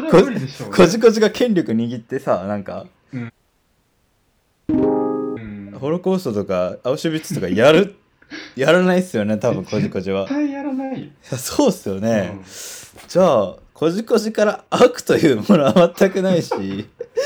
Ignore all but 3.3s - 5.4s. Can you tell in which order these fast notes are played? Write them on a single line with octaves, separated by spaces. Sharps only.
D#4 C4 G4 G#4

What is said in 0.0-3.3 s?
こじこじが権力握ってさ、なんか、うん